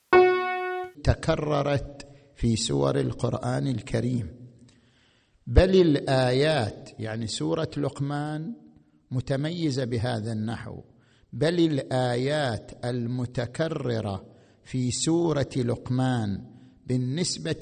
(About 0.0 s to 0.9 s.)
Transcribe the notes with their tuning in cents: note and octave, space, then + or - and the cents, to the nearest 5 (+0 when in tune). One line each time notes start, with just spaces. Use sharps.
F#4 -20